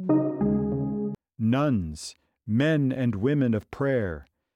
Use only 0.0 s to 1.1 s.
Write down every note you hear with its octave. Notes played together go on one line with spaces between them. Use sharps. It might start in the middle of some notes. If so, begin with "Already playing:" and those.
Already playing: F#3
C#3 D#4 D#5
D#2 G#3 G#4
C#3